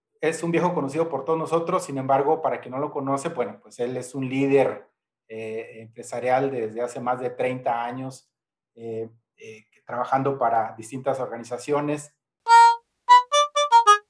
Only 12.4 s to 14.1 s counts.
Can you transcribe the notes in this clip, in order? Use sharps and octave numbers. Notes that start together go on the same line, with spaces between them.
A#4
B4
D5
D5
A#4
G#4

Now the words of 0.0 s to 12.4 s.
Es un viejo conocido por todos nosotros, sin embargo, para quien no lo conoce, bueno, pues él es un líder eh, empresarial desde hace más de 30 años, eh, eh, trabajando para distintas organizaciones,